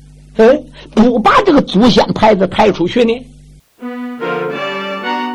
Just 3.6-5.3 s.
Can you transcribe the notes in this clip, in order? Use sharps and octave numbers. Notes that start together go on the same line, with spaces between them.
B3
D3 F3 B3 F4 A4 A#4
G3 C#4 D5 A5
B3 D4 F#4 F#5 A#5